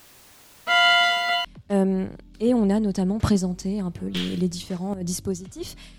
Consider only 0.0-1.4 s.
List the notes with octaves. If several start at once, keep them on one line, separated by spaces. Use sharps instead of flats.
F5 B5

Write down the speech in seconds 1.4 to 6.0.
Euh, et on a notamment présenté un peu les, les différents euh, dispositifs.